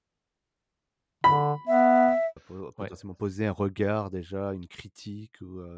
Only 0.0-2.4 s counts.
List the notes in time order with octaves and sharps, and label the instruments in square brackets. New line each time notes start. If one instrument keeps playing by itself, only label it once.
[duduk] D3 [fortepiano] B5
[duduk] B3 [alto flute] E5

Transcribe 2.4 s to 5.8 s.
potentiellement poser un regard déjà, une critique ou